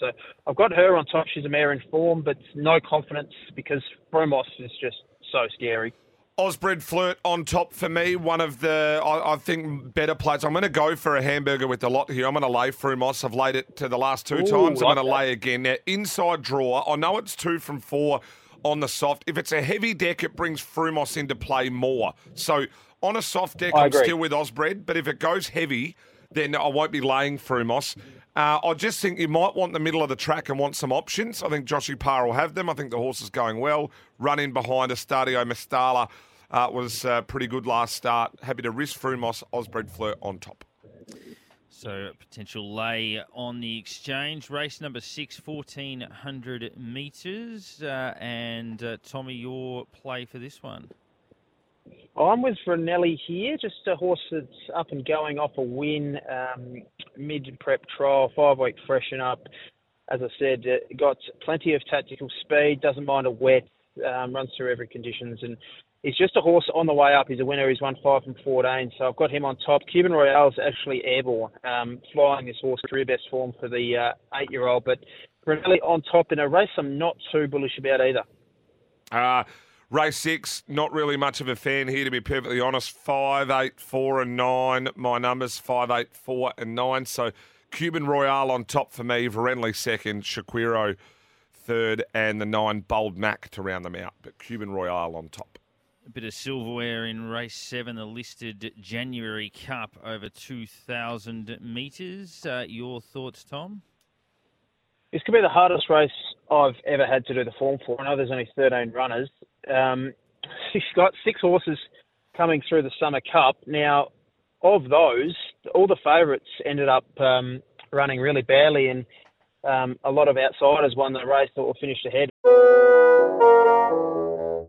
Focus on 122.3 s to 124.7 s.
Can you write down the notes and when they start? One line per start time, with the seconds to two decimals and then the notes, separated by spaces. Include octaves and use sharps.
122.45 C3 B3 B4
122.69 C3
122.93 E3
123.17 F#2
123.41 F#2 A#3 A#4
123.64 F#2 A#3 A#4
123.89 E3
124.13 E2
124.37 E2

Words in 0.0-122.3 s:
So I've got her on top. She's a mare in form, but no confidence because Frumos is just so scary. Osbred Flirt on top for me. One of the, I, I think, better plays. I'm going to go for a hamburger with the lot here. I'm going to lay Frumos. I've laid it to the last two Ooh, times. I'm like going to lay again. Now, inside draw, I know it's two from four on the soft. If it's a heavy deck, it brings Frumos into play more. So on a soft deck, I I'm agree. still with Osbred. But if it goes heavy, then I won't be laying Frumos. Uh, I just think you might want the middle of the track and want some options. I think Joshy Parr will have them. I think the horse is going well. Run in behind Estadio Mestalla uh, was uh, pretty good last start. Happy to risk Frumos, Osbred Flirt on top. So, potential lay on the exchange. Race number six, 1400 metres. Uh, and uh, Tommy, your play for this one? I'm with Ranelli here, just a horse that's up and going off a win, um, mid prep trial, five week freshen up. As I said, uh, got plenty of tactical speed, doesn't mind a wet, um, runs through every conditions, and he's just a horse on the way up. He's a winner. He's won five from 14, so I've got him on top. Cuban Royale's actually airborne, um, flying this horse career best form for the uh, eight year old, but Ranelli on top in a race I'm not too bullish about either. Uh, race six, not really much of a fan here, to be perfectly honest. Five, eight, four, and nine. My numbers five, eight, four, and nine. So Cuban Royale on top for me, Varenly second, Shaquiro third, and the nine Bold Mac to round them out. But Cuban Royale on top. A bit of silverware in race seven, the listed January Cup over 2,000 metres. Uh, your thoughts, Tom? This could be the hardest race I've ever had to do the form for. I know there's only 13 runners. Um, she's got six horses coming through the Summer Cup. Now, of those, all the favourites ended up um, running really badly, and um, a lot of outsiders won the race or finished ahead.